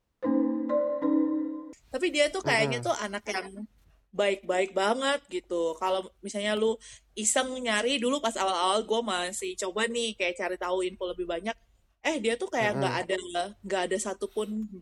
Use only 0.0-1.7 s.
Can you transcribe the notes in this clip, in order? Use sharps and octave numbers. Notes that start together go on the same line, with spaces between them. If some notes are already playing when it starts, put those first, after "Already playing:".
A#3 C#4 D#4 B4 C5
C5 D5 C6
C#4 D#4 B4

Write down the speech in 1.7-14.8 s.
Tapi dia tuh kayaknya Mm-mm. tuh anak yang baik-baik banget gitu. Kalau misalnya lu iseng nyari dulu pas awal-awal gue masih coba nih kayak cari tahu info lebih banyak. Eh dia tuh kayak nggak Mm-mm. ada nggak ada satupun